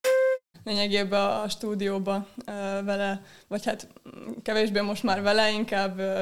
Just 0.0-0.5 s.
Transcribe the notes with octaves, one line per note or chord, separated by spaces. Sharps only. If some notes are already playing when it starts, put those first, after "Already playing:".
C5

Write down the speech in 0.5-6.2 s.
lényegében a stúdióba vele, vagy hát kevésbé most már vele, inkább,